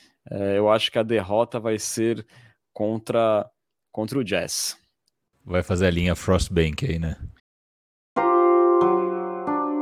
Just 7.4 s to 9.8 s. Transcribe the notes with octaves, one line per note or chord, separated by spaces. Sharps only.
F4 G4 C5 A#5
F#3
D4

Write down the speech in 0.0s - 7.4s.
É, eu acho que a derrota vai ser contra, contra o Jazz. Vai fazer a linha Frostbank aí, né?